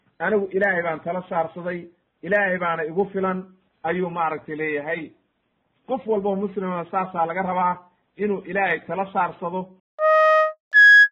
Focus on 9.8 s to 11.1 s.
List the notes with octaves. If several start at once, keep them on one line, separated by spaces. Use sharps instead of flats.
D#5
G#6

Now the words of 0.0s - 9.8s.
anigu ilaahay baan tala saarsaday ilaahay baana igu filan ayuu maaragtay leeyahay qof walboo muslima saasaa laga rabaa inuu ilaahay tala saarsado